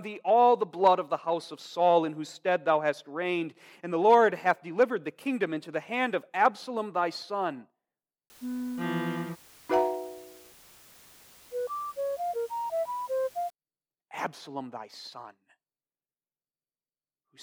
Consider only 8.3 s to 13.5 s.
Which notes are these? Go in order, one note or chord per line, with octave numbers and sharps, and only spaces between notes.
B3
E3 F3
D#4 F#4 B4 E5 F#5 A#5
B4
D6
C#5
F5
A#4
A#5
E5
B5
C5
F5